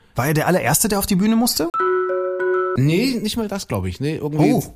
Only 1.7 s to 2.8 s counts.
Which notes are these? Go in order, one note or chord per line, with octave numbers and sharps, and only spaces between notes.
E6
F#4 F#6
C#5
F#4 F#6
E6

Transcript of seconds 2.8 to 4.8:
Nee, nicht mal das, glaube ich. Nee, irgendwie Oh.